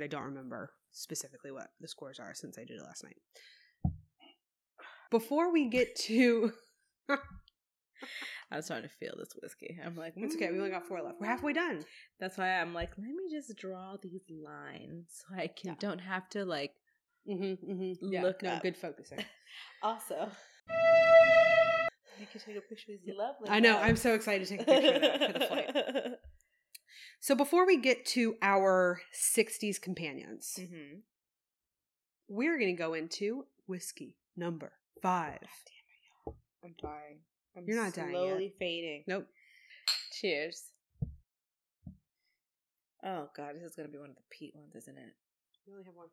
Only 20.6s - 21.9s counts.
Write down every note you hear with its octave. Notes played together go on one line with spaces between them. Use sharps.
E5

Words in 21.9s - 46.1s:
you can take a picture of these lovely. I know, I'm so excited to take a picture of that for the flight. So before we get to our 60s companions, hmm we're going to go into whiskey number five. I'm dying. I'm You're not dying yet. Slowly fading. Nope. Cheers. Oh god, this is gonna be one of the peat ones, isn't it? We only have one